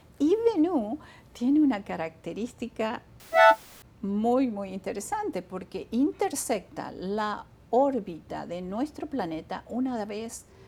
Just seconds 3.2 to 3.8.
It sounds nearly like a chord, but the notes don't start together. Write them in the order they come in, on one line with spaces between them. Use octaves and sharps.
E5 F#5 A5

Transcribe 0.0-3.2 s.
Y Venú tiene una característica